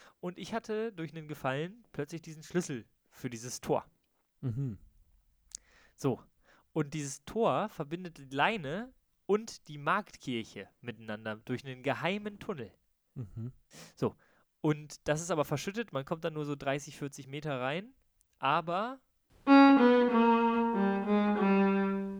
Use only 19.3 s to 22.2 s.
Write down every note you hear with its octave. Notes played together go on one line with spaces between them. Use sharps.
C#4
B3
A#3
G3
G#3
G3